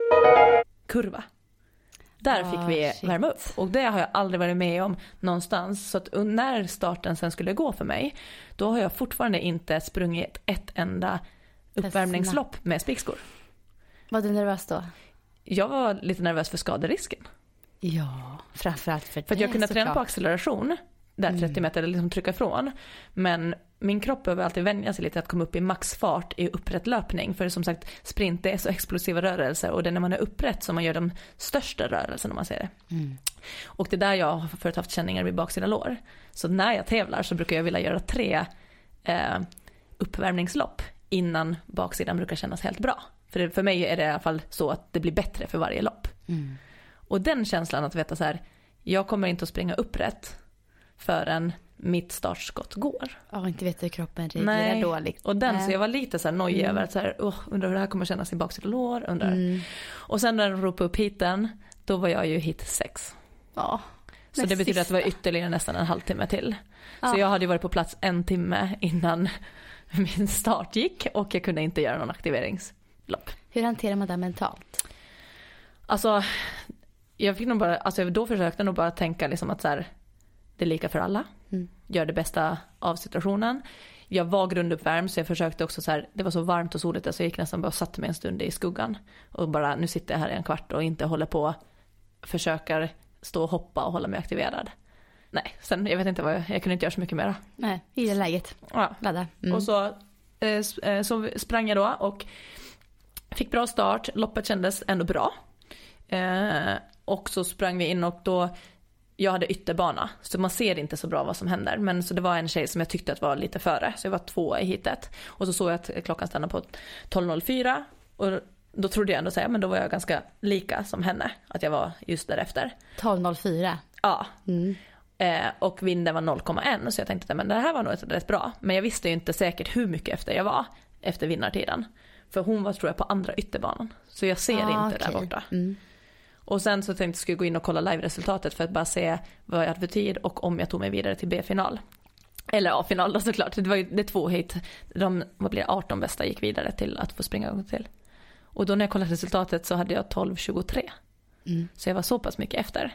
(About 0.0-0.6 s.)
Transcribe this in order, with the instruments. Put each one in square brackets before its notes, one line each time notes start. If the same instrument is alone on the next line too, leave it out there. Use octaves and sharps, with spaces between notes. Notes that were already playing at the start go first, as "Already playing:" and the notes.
Already playing: [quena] A#4
[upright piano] B4 D#5
D#5 F#5
F5 G#5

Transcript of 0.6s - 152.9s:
kurva. Där oh, fick vi shit. värma upp och det har jag aldrig varit med om någonstans. Så att när starten sen skulle gå för mig, då har jag fortfarande inte sprungit ett enda uppvärmningslopp med spikskor. Var du nervös då? Jag var lite nervös för skaderisken. Ja, framförallt för det. För att jag kunde träna på acceleration, där 30 mm. meter, eller liksom trycka ifrån. Men min kropp behöver alltid vänja sig lite att komma upp i maxfart i upprätt löpning. För som sagt, sprint det är så explosiva rörelser och det är när man är upprätt som man gör de största rörelserna om man säger det. Mm. Och det är där jag har förut haft känningar vid baksida lår. Så när jag tävlar så brukar jag vilja göra tre eh, uppvärmningslopp innan baksidan brukar kännas helt bra. För, det, för mig är det i alla fall så att det blir bättre för varje lopp. Mm. Och den känslan att veta så här, jag kommer inte att springa upprätt förrän mitt startskott går. Ja, inte vet hur kroppen reagerar dåligt. och den, så jag var lite så här nojig mm. över att så här, oh, undrar hur det här kommer kännas i baksida lår, undrar. Mm. Och sen när de ropade upp hiten, då var jag ju hit sex. Ja. Så det betyder sista. att det var ytterligare nästan en halvtimme till. Ja. Så jag hade ju varit på plats en timme innan min start gick och jag kunde inte göra någon aktiveringslopp. Hur hanterar man det mentalt? Alltså, jag fick nog bara, alltså då försökte jag nog bara tänka liksom att så här, det är lika för alla. Mm. Gör det bästa av situationen. Jag var grunduppvärmd så jag försökte också så här, det var så varmt och soligt så jag gick nästan bara och satte mig en stund i skuggan. Och bara, nu sitter jag här i en kvart och inte håller på, försöker stå och hoppa och hålla mig aktiverad. Nej, sen jag vet inte vad jag, jag kunde inte göra så mycket mer. Nej, i det läget. Ja. Ladda. Mm. Och så, eh, eh, så sprang jag då och fick bra start, loppet kändes ändå bra. Eh, och så sprang vi in och då jag hade ytterbana så man ser inte så bra vad som händer. Men så det var en tjej som jag tyckte att var lite före så jag var två i hitet. Och så såg jag att klockan stannade på 12.04 och då trodde jag ändå säga men då var jag ganska lika som henne. Att jag var just därefter. 12.04? Ja. Mm. Eh, och vinden var 0,1 så jag tänkte att det här var nog rätt bra. Men jag visste ju inte säkert hur mycket efter jag var efter vinnartiden. För hon var tror jag på andra ytterbanan. Så jag ser ah, inte okay. där borta. Mm. Och sen så tänkte jag skulle gå in och kolla live-resultatet för att bara se vad jag hade för tid och om jag tog mig vidare till B-final. Eller A-final då såklart, det var ju det två hit. De, vad blir det, 18 bästa gick vidare till att få springa en gång till. Och då när jag kollade resultatet så hade jag 12.23. Mm. Så jag var så pass mycket efter.